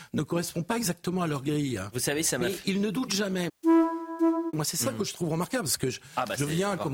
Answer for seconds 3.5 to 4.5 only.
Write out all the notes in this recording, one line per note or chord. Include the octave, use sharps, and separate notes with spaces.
E4
E4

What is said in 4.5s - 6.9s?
Moi, c'est ça que je trouve remarquable, parce que je, Ah bah je viens, comme